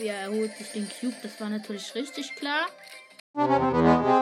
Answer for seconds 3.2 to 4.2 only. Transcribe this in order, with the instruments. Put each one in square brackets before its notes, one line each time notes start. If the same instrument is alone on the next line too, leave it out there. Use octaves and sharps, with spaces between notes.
[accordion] C3 D4
C#4
E2
C4
E2 B3
G#3 B3
C3
C4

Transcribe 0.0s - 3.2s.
Ja, er holt sich den Cube. Das war natürlich richtig klar.